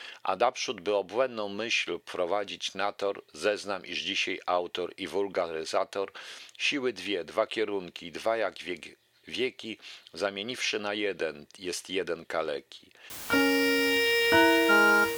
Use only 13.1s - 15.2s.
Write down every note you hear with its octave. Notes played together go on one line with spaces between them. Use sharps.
C#4 A#4 F6
E4 A#5 F#6
G#3 F6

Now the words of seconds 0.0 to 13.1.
a naprzód, by obłędną myśl prowadzić na tor, zeznam, iż dzisiaj autor i wulgaryzator siły dwie, dwa kierunki, dwa jak wiek, wieki, zamieniwszy na jeden, jest jeden kaleki.